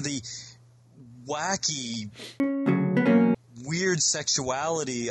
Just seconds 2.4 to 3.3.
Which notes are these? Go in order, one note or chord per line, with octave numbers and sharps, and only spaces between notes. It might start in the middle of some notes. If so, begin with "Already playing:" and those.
Already playing: C#4
D2 C#3 F#3
B3
E2 B2 F#3 A#3 C#4